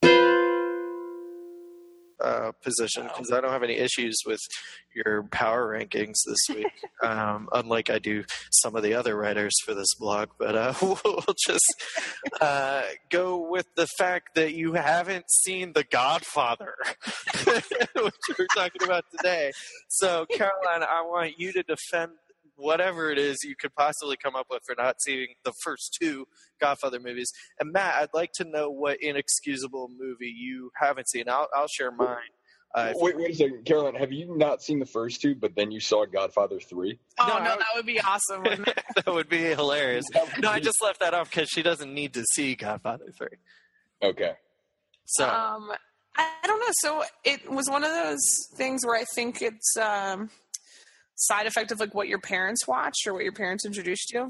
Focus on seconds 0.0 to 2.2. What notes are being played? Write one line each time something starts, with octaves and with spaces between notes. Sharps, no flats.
F4 B4 C5 F5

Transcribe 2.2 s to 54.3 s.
uh, position because I don't have any issues with your power rankings this week, um, unlike I do some of the other writers for this blog. But uh, we'll just uh, go with the fact that you haven't seen The Godfather, which we're talking about today. So, Caroline, I want you to defend whatever it is you could possibly come up with for not seeing the first two Godfather movies. And Matt, I'd like to know what inexcusable movie you haven't seen. I'll, I'll share mine. Uh, Wait, wait a second, Caroline. Have you not seen the first two, but then you saw Godfather three? oh, No, no, I- that would be awesome. That would be hilarious. No, I just left that off because she doesn't need to see Godfather 3. Okay. So, Um, I, I don't know. So it was one of those things where I think it's um, side effect of like what your parents watched or what your parents introduced you.